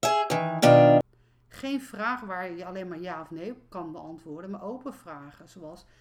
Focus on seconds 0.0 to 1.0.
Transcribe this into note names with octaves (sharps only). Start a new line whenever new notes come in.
G#4 E5
D#3 E3
B2 D#3 D4 F4